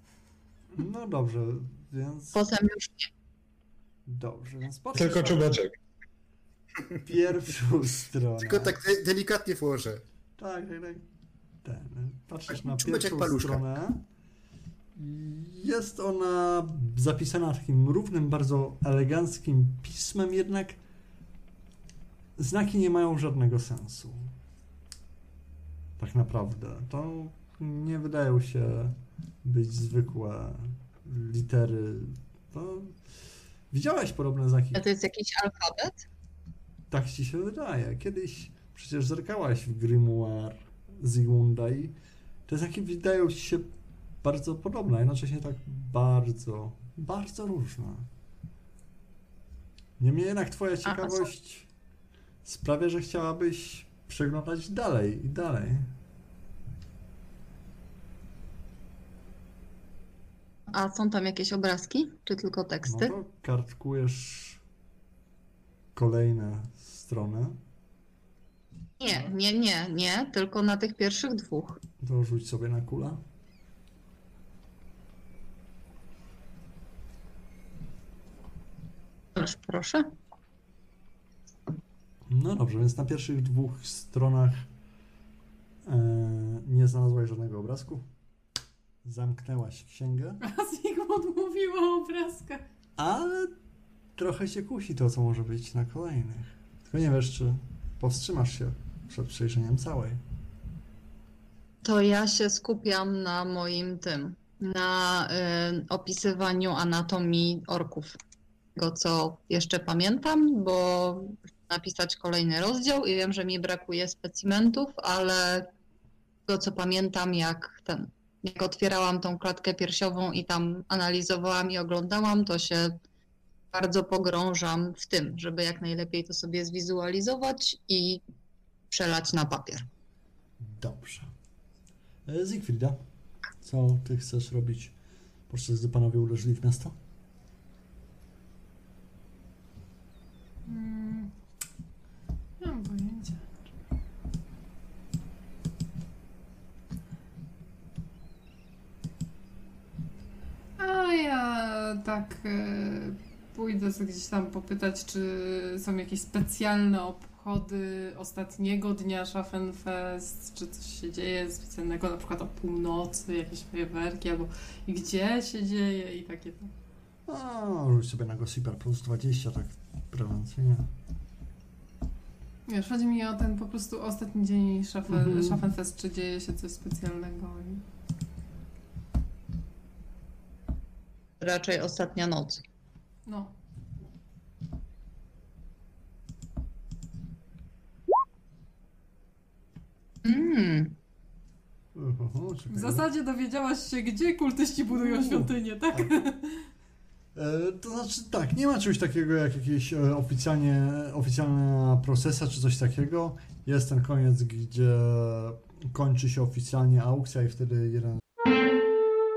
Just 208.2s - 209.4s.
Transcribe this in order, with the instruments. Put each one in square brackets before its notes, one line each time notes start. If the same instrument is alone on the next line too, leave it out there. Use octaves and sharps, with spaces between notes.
[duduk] A#4
[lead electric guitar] C4 [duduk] A4